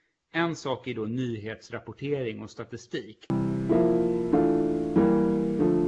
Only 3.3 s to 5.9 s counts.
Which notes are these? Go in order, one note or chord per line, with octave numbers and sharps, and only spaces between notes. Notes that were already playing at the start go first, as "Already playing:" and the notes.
Already playing: C3 E3 G3
F3 A#3 E4
E3 A3 D4 F4
E3 G3 A#3
D3 F3 A3